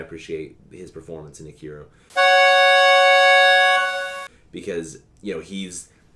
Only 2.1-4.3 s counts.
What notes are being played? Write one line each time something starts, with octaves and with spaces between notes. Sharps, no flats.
C#5 F#5